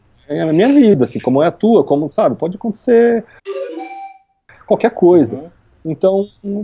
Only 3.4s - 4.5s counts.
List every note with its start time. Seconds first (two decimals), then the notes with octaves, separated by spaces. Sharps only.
3.46 G4
3.54 C#5
3.62 B4
3.70 E4
3.78 G5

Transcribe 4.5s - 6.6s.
qualquer coisa. Uhum. Então,